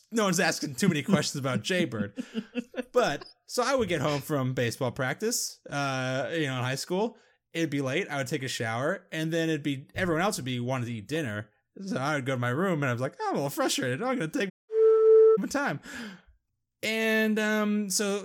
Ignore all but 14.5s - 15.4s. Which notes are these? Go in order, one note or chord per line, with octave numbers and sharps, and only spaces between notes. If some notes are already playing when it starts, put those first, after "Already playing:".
A4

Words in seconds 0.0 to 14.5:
no one's asking too many questions about Jaybird. But so I would get home from baseball practice, uh, you know, in high school. It'd be late. I would take a shower, and then it'd be everyone else would be wanting to eat dinner. So I would go to my room, and I was like, I'm a little frustrated. I'm gonna take